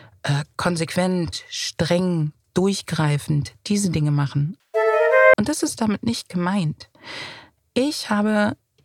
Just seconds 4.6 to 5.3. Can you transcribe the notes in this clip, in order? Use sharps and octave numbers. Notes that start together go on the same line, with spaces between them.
A4 E5
A4
D#5
A#4
C5 D#5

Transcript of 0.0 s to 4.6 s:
äh, konsequent, streng, durchgreifend diese Dinge machen.